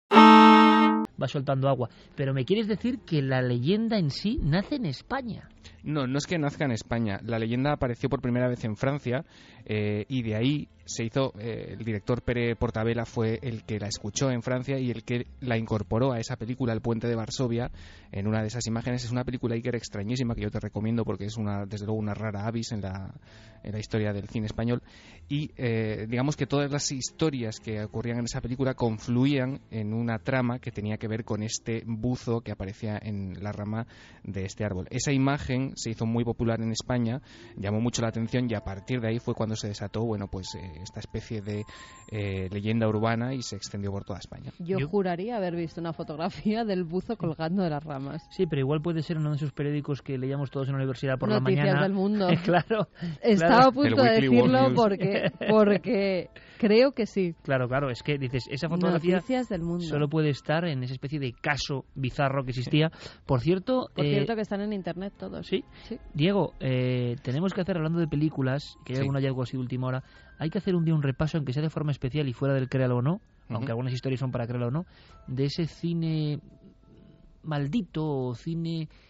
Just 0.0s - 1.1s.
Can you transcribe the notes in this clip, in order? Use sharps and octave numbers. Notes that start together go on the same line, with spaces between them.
A3 D#4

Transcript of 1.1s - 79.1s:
va soltando agua. Pero me quieres decir que la leyenda en sí nace en España. No, no es que nazca en España. La leyenda apareció por primera vez en Francia eh, y de ahí se hizo. eh, el director Pere Portabella fue el que la escuchó en Francia y el que la incorporó a esa película, El Puente de Varsovia. En una de esas imágenes es una película Iker extrañísima que yo te recomiendo porque es una, desde luego, una rara avis en la, en la historia del cine español. Y eh, digamos que todas las historias que ocurrían en esa película confluían en una trama que tenía que ver con este buzo que aparecía en la rama de este árbol. Esa imagen se hizo muy popular en España, llamó mucho la atención y a partir de ahí fue cuando se desató, bueno, pues eh, esta especie de eh, leyenda urbana y se extendió por toda España. Yo, juraría haber visto una fotografía del buzo colgando de las ramas. Sí, pero igual puede ser uno de esos periódicos que leíamos todos en la universidad por Noticias la mañana. del mundo. claro. Estaba claro. a punto de decirlo porque, porque creo que sí. Claro, claro, es que dices, esa fotografía Noticias del mundo. solo puede estar en esa especie de caso bizarro que existía. Por cierto, Por eh, cierto que están en internet todos. Sí. Diego, eh, tenemos que hacer, hablando de películas, que hay Sí. algún hallazgo así de última hora, hay que hacer un día un repaso, aunque sea de forma especial y fuera del créalo o no, aunque algunas historias son para créalo o no, de ese cine maldito o cine